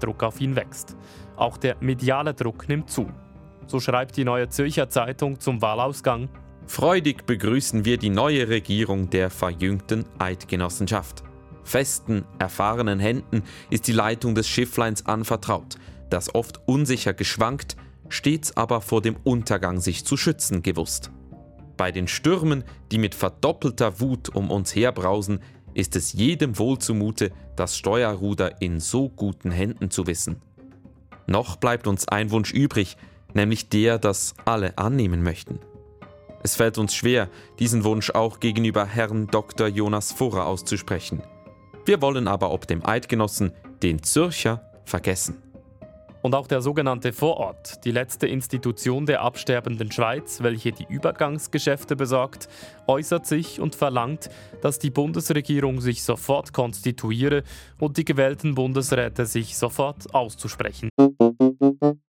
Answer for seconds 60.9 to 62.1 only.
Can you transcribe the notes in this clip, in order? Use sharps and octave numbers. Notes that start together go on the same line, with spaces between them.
C#3
A#2
C3
C#3
D3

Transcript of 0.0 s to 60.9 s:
Druck auf ihn wächst. Auch der mediale Druck nimmt zu. So schreibt die Neue Zürcher Zeitung zum Wahlausgang. Freudig begrüßen wir die neue Regierung der verjüngten Eidgenossenschaft. Festen, erfahrenen Händen ist die Leitung des Schiffleins anvertraut, das oft unsicher geschwankt, stets aber vor dem Untergang sich zu schützen gewusst. Bei den Stürmen, die mit verdoppelter Wut um uns herbrausen, ist es jedem wohl zumute, das Steuerruder in so guten Händen zu wissen. Noch bleibt uns ein Wunsch übrig, nämlich der, dass alle annehmen möchten. Es fällt uns schwer, diesen Wunsch auch gegenüber Herrn Dr. Jonas Furrer auszusprechen. Wir wollen aber ob dem Eidgenossen, den Zürcher, vergessen. Und auch der sogenannte Vorort, die letzte Institution der absterbenden Schweiz, welche die Übergangsgeschäfte besorgt, äußert sich und verlangt, dass die Bundesregierung sich sofort konstituiere und die gewählten Bundesräte sich sofort auszusprechen